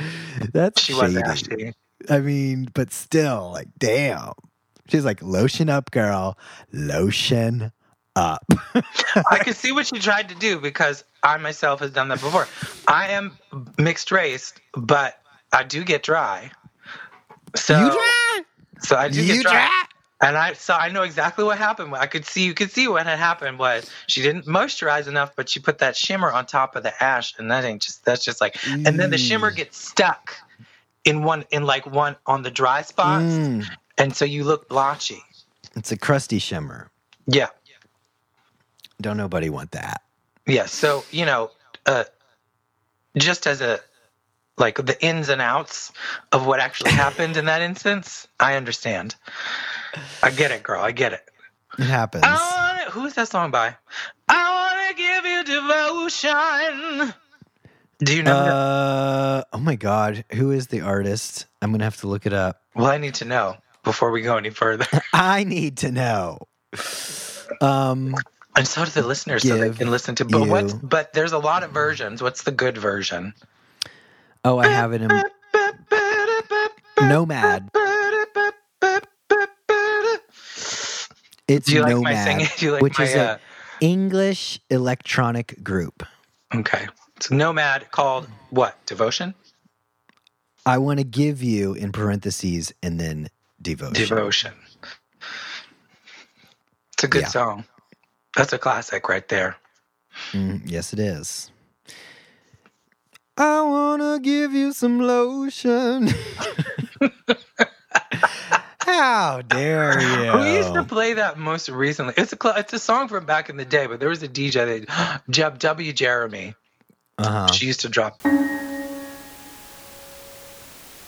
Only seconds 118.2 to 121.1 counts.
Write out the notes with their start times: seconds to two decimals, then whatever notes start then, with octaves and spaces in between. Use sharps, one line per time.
118.25 C#4 A#6